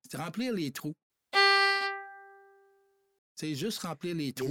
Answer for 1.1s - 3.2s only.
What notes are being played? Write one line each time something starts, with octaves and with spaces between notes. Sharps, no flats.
G4